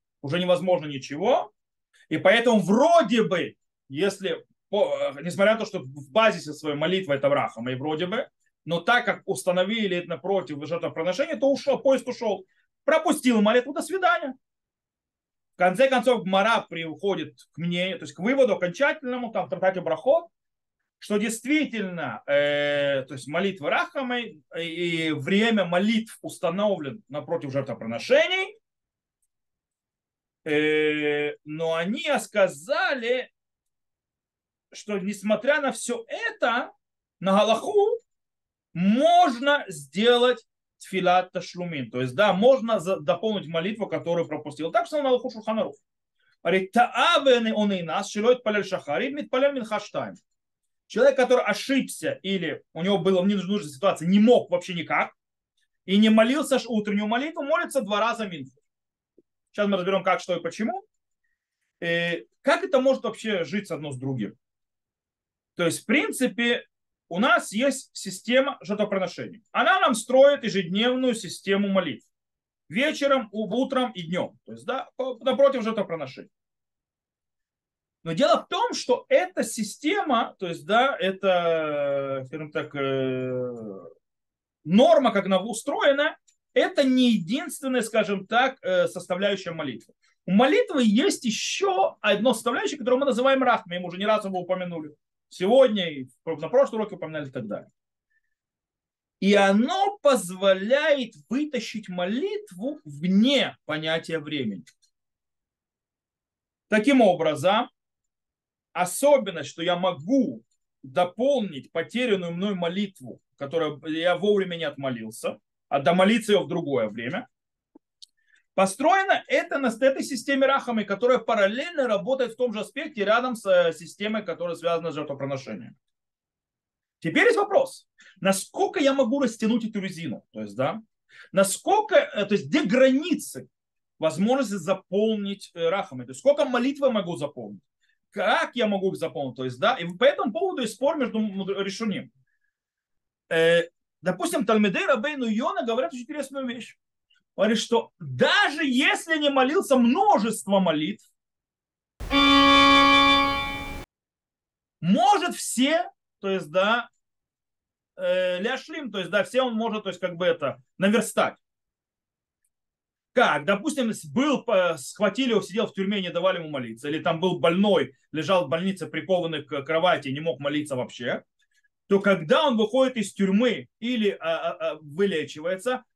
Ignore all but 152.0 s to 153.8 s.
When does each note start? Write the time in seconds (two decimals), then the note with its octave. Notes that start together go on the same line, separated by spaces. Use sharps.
152.12 C#4 D6